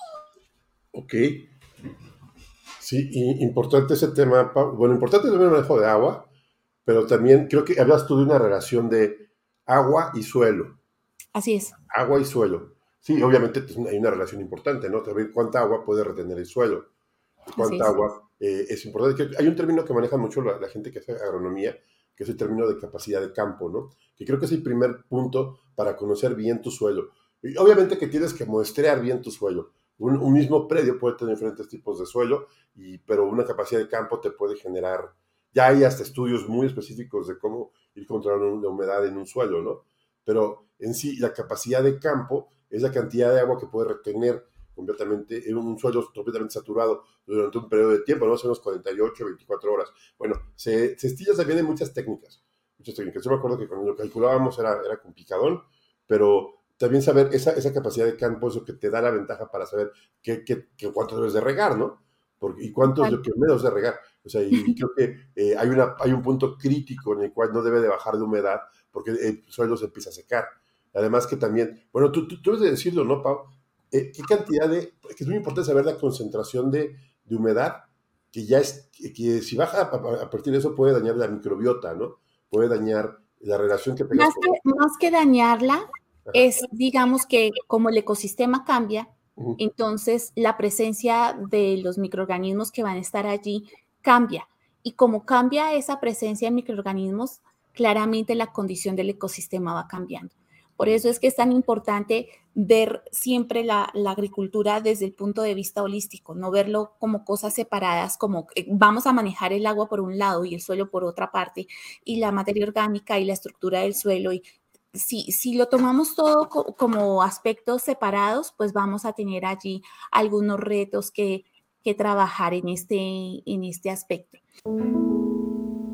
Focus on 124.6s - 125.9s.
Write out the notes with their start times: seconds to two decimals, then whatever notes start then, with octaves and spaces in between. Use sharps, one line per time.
124.65 A3
124.80 B3
124.94 E4
125.09 G#4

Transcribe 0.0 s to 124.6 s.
Ok. Sí, importante ese tema. Bueno, importante también el manejo de agua, pero también creo que hablas tú de una relación de agua y suelo. Así es. Agua y suelo. Sí, obviamente pues, hay una relación importante, ¿no? Saber cuánta agua puede retener el suelo. Cuánta agua eh, es importante. Hay un término que maneja mucho la, gente que hace agronomía, que es el término de capacidad de campo, ¿no? Que creo que es el primer punto para conocer bien tu suelo. Y obviamente que tienes que muestrear bien tu suelo un, mismo predio puede tener diferentes tipos de suelo, y, pero una capacidad de campo te puede generar, ya hay hasta estudios muy específicos de cómo ir controlando la humedad en un suelo, ¿no? Pero en sí, la capacidad de campo es la cantidad de agua que puede retener completamente en un suelo completamente saturado durante un periodo de tiempo, no sé, unos 48, 24 horas. Bueno, se, se estilla también en muchas técnicas, muchas técnicas. Yo me acuerdo que cuando lo calculábamos era, era con picadón, pero también saber esa, esa capacidad de campo es lo que te da la ventaja para saber qué, qué, cuánto debes de regar, ¿no? Porque, y cuánto es lo que menos de regar. O sea, y creo que eh, hay, una, hay un punto crítico en el cual no debe de bajar de humedad porque el suelo se empieza a secar. Además que también, bueno, tú, tú, debes de decirlo, ¿no, Pau? Eh, ¿Qué cantidad de, que es muy importante saber la concentración de, de humedad, que ya es, que, si baja a, partir de eso puede dañar la microbiota, ¿no? Puede dañar la relación que. Más que, más que dañarla, es, digamos que como el ecosistema cambia, entonces la presencia de los microorganismos que van a estar allí cambia. Y como cambia esa presencia de microorganismos, claramente la condición del ecosistema va cambiando. Por eso es que es tan importante ver siempre la, agricultura desde el punto de vista holístico, no verlo como cosas separadas, como vamos a manejar el agua por un lado y el suelo por otra parte, y la materia orgánica y la estructura del suelo y si, lo tomamos todo como aspectos separados, pues vamos a tener allí algunos retos que, trabajar en este, en este aspecto.